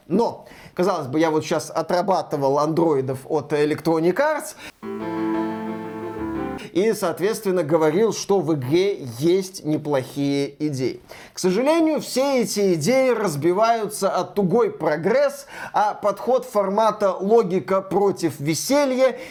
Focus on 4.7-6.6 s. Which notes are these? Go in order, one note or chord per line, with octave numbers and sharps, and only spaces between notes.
A2 G4
F3 A3 E4
A2
F3 A3
A2
F3 A3
A2 D4
E4
F3 A3 F4
A4
D2 E4
D3 G3 C4 G4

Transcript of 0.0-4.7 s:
Но Казалось бы, я вот сейчас отрабатывал андроидов от Electronic Arts